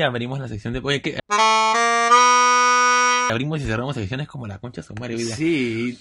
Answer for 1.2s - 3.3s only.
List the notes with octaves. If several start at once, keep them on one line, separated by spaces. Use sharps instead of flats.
G#3
A3
A#3
B3